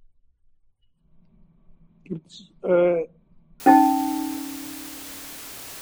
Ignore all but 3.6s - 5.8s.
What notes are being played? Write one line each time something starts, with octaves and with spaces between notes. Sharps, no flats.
C#4 D#4 A5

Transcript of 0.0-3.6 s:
Gibt es äh,